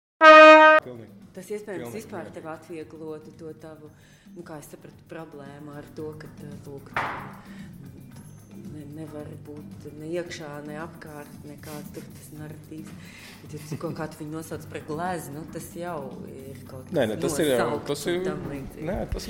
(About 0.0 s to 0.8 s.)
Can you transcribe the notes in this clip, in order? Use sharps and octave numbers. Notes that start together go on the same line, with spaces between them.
D#4